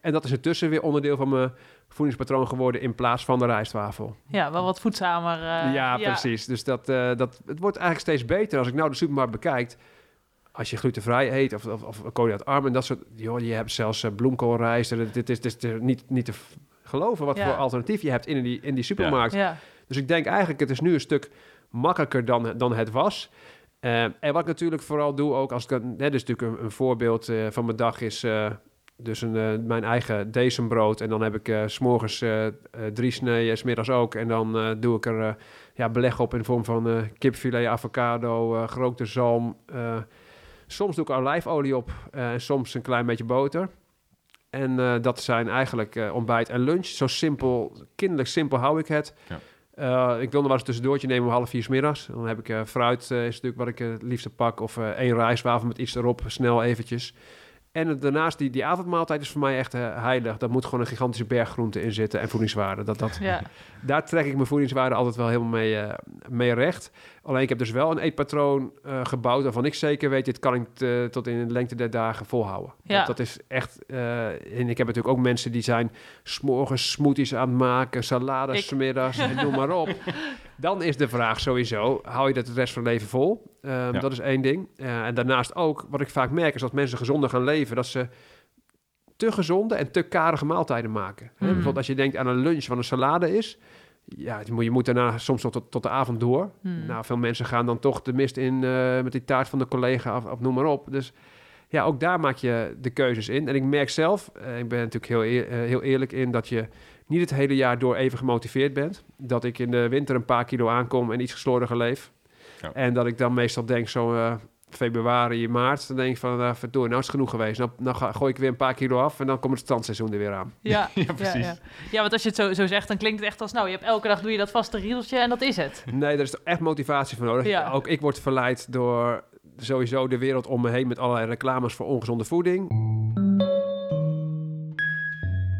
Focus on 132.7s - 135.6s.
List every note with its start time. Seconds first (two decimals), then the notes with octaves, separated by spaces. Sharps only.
132.71 A2
133.17 G3
133.40 C#5
133.91 D#3
134.79 G#6
135.23 F#2